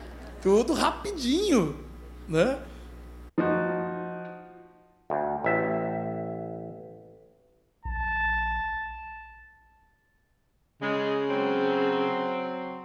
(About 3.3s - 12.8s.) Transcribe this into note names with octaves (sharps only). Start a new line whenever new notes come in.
F3 D#4 F#4
D2
A1 E5
A#1 A5
C#3 G#3
F#3 C4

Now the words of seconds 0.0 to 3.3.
Tudo rapidinho, né?